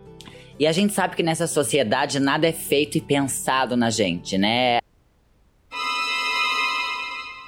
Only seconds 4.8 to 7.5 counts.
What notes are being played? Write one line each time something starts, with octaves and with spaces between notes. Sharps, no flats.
B5 C6 D#6 E6